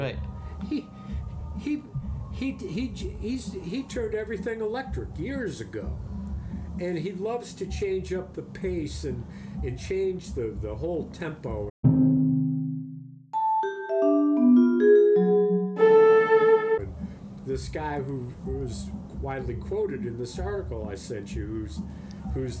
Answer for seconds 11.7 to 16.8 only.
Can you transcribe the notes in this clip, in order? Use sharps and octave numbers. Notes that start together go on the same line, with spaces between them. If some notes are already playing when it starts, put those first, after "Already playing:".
C3 D#3 C4
A5
G4
E5
D4
B3
F4
G#4
G#4
F#3
A4